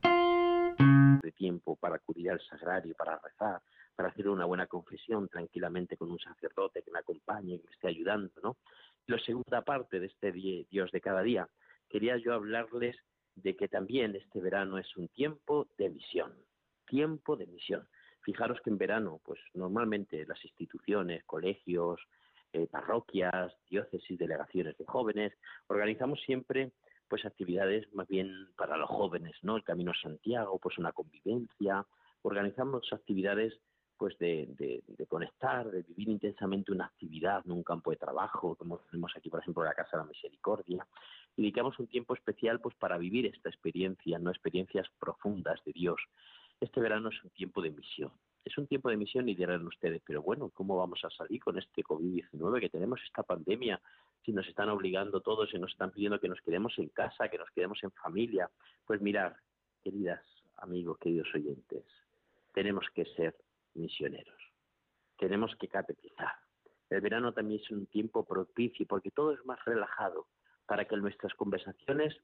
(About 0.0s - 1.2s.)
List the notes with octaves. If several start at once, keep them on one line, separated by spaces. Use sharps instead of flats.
F4
C#3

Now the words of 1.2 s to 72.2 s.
de tiempo para acudir al sagrario, para rezar, para hacer una buena confesión tranquilamente con un sacerdote que me acompañe, y me esté ayudando, ¿no? La segunda parte de este Dios de cada día, quería yo hablarles de que también este verano es un tiempo de misión, tiempo de misión. Fijaros que en verano, pues normalmente las instituciones, colegios, eh, parroquias, diócesis, delegaciones de jóvenes. Organizamos siempre pues actividades más bien para los jóvenes, ¿no? El Camino a Santiago, pues una convivencia. Organizamos actividades pues de, conectar, de vivir intensamente una actividad, ¿no? un campo de trabajo, como tenemos aquí, por ejemplo, la Casa de la Misericordia. Dedicamos un tiempo especial pues para vivir esta experiencia, no experiencias profundas de Dios. Este verano es un tiempo de misión. Es un tiempo de misión y dirán ustedes, pero bueno, ¿cómo vamos a salir con este COVID-19 que tenemos esta pandemia? Si nos están obligando todos y nos están pidiendo que nos quedemos en casa, que nos quedemos en familia. Pues mirar, queridas amigos, queridos oyentes, tenemos que ser misioneros. Tenemos que catequizar. El verano también es un tiempo propicio porque todo es más relajado para que en nuestras conversaciones